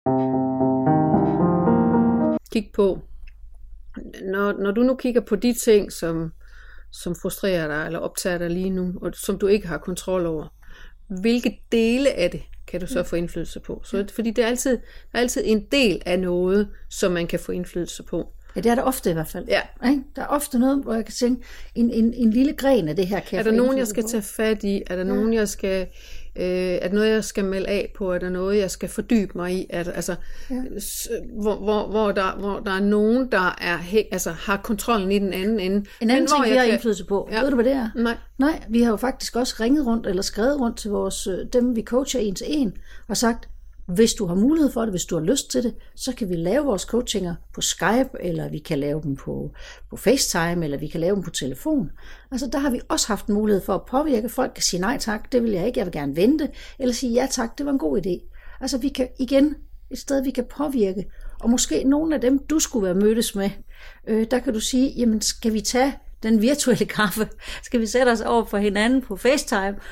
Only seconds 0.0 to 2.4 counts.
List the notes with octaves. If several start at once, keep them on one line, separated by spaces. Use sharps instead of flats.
C3
C3
C3
D#3
C2
F3
A#3
A#3
D#4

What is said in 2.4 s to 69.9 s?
kig på, når, når du nu kigger på de ting, som, som frustrerer dig eller optager dig lige nu, og som du ikke har kontrol over, hvilke dele af det kan du så få indflydelse på? Så, fordi det er altid, der er altid en del af noget, som man kan få indflydelse på. Ja, det er der ofte i hvert fald. Ja. Ikke? Der er ofte noget, hvor jeg kan tænke, en, en, en lille gren af det her kan Er der nogen, jeg skal på. tage fat i? Er der nogen, jeg skal... Øh, der noget, jeg skal melde af på? Er der noget, jeg skal fordybe mig i? Der, altså, ja. s- hvor, hvor, hvor, der, hvor der er nogen, der er, he, altså, har kontrollen i den anden ende. En Men anden hvor ting, vi jeg har kan- indflydelse på, Ja. ja. ved du, hvad det er? Nej. Nej, vi har jo faktisk også ringet rundt, eller skrevet rundt til vores, øh, dem, vi coacher en til en, og sagt, hvis du har mulighed for det, hvis du har lyst til det, så kan vi lave vores coachinger på Skype, eller vi kan lave dem på, på FaceTime, eller vi kan lave dem på telefon. Altså der har vi også haft mulighed for at påvirke. Folk kan sige nej tak, det vil jeg ikke, jeg vil gerne vente, eller sige ja tak, det var en god idé. Altså vi kan igen et sted, vi kan påvirke. Og måske nogle af dem, du skulle være mødtes med, øh, der kan du sige, jamen skal vi tage den virtuelle kaffe? Skal vi sætte os over for hinanden på FaceTime